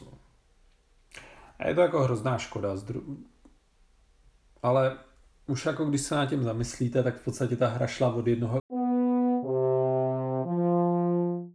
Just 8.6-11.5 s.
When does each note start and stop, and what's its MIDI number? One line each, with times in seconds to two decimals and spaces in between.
8.73 9.38 59
9.43 10.45 48
10.45 11.48 53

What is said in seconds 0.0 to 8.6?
No. A je to jako hrozná škoda. Ale už jako když se na tím zamyslíte, tak v podstatě ta hra šla od jednoho